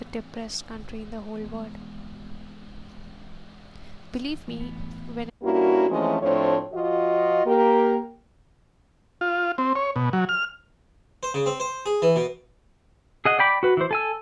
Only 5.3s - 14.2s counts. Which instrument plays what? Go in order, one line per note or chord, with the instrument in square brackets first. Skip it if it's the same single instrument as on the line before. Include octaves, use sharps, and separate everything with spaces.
[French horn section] G2 A#3 C#4 E4 F#4
E3 F3 G#3 A3 C4 C#4
A2 F3 A3 C4 D4 C#5
F3 F4 F#4 D#5
A#3 G4 A#4
[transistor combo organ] F4
C4
C#5
B2
F#3
F6
[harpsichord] C5
C#3
C4
C5
G#4
E3
B2
[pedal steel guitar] G#4 D#5 F#5
D5 G5 B5 D6
F#4 B4
E3 C5
A4 G#5 E6